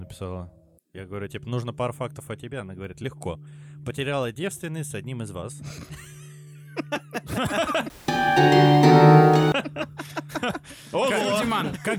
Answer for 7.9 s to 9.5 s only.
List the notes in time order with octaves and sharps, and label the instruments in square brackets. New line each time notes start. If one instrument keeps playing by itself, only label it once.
[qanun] D5 G5 G#5
D3 F#4 A#5
G3 C6
D#3 F#4 A4 A#4
F#5 G#5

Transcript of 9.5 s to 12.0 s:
Как